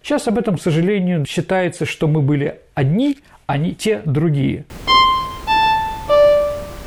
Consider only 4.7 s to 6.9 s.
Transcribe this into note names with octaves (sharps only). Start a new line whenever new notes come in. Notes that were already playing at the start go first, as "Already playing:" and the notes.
C6
A5
D5